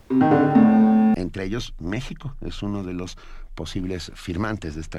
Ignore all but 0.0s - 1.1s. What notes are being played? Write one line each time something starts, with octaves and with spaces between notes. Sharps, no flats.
C3
D#3
D3
A2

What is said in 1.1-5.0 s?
entre ellos México es uno de los posibles firmantes de este